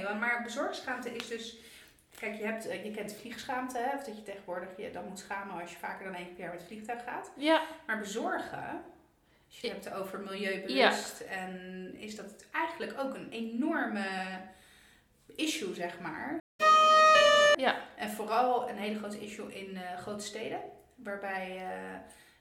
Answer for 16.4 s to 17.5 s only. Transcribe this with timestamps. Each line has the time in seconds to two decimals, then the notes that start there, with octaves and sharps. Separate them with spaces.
16.61 D#5
17.15 D5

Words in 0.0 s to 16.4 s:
Maar bezorgschaamte is dus... Kijk, je, hebt, eh, je kent vliegschaamte, hè? Of dat je tegenwoordig je dan moet schamen als je vaker dan één keer per jaar met het vliegtuig gaat. Ja, Maar bezorgen, als je het hebt over milieubewust, en is dat eigenlijk ook een enorme issue, zeg maar.